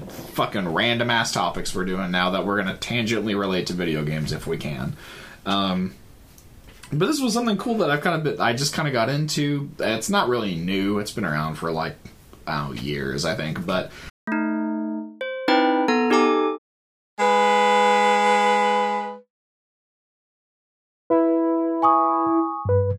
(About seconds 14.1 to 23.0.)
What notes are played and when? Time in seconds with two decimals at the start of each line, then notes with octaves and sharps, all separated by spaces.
14.27 A3 D#4
15.21 C5
15.48 C4 D#4 E4 B4 G5 B5
15.88 B3 A4 A#5
16.10 D#4 G4 A4 G#5 D6
17.20 G#3 B4
21.10 E4 B4
21.82 G#5 C#6 D#6
22.65 G2 B4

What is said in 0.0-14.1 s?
fucking random ass topics we're doing now that we're going to tangentially relate to video games if we can. Um, but this was something cool that I've kind of been, I just kind of got into. It's not really new. It's been around for like I don't know, years, I think. But